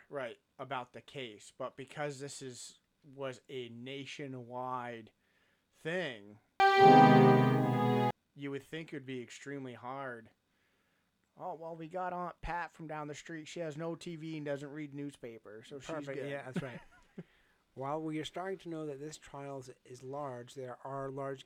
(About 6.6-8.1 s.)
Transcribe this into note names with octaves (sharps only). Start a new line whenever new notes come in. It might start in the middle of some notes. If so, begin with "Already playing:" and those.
Already playing: G4
C3 D#3 G#3 B3
B2 G#3 B3 G#4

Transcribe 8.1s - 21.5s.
you would think it would be extremely hard oh well we got aunt pat from down the street she has no tv and doesn't read newspaper so she's good Yeah, that's right. While we are starting to know that this trial is, is large, there are large